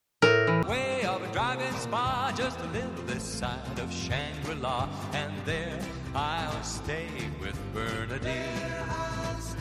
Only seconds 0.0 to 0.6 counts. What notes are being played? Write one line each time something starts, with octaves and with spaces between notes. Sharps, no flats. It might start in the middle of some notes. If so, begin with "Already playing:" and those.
A2 A#4
E3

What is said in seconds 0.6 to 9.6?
way of a driving spa, just a little this side of Shangri La, and there I'll stay with Bernadine.